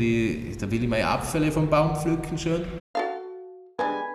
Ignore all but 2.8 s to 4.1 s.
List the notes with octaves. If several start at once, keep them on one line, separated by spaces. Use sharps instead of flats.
F#4 A4 F5
D3 G3 G#3 B4 G#5